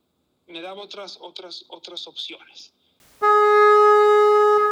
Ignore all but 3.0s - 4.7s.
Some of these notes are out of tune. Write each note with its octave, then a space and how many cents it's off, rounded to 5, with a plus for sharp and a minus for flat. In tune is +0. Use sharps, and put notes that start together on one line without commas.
G#4 +15